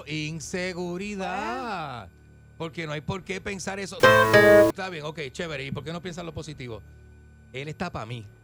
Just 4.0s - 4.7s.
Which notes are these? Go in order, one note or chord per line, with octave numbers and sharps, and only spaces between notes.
A2 C5
G#3